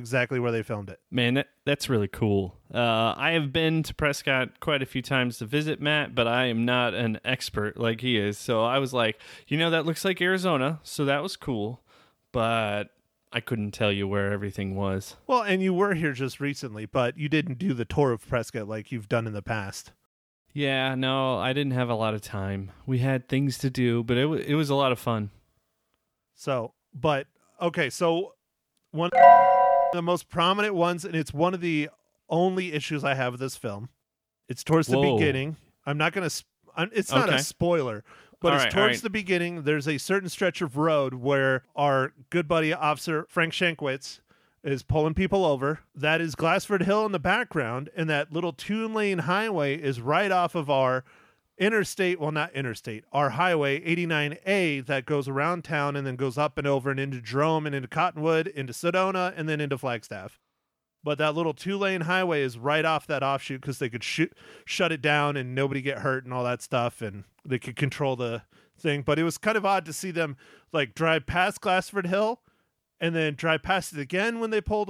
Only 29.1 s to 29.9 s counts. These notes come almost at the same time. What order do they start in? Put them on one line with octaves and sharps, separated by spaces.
C5 F#5 F5 C#5 B5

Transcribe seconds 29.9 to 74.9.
of the most prominent ones, and it's one of the only issues I have with this film. It's towards the Whoa. beginning. I'm not going to. It's not Okay. a spoiler, but All it's right, towards right. the beginning. There's a certain stretch of road where our good buddy officer Frank Shankwitz is pulling people over. That is Glassford Hill in the background, and that little two lane highway is right off of our interstate, well, not interstate, our highway 89A that goes around town and then goes up and over and into Jerome and into Cottonwood, into Sedona, and then into Flagstaff. But that little two lane highway is right off that offshoot because they could shoot, shut it down and nobody get hurt and all that stuff, and they could control the thing. But it was kind of odd to see them like drive past Glassford Hill and then drive past it again when they pulled